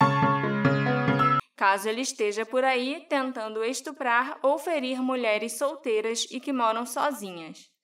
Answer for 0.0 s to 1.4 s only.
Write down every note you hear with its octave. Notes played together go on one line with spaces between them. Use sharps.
C#3 A5 C#6
C#3
G#3
C#3
B3
C#3
E6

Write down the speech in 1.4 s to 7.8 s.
caso ele esteja por aí tentando estuprar ou ferir mulheres solteiras e que moram sozinhas.